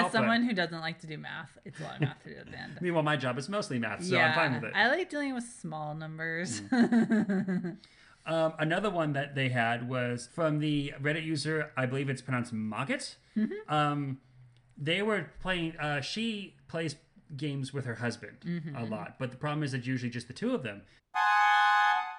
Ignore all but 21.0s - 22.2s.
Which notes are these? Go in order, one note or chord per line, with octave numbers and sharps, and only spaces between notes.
F#5 G#5 A5 C6 D#6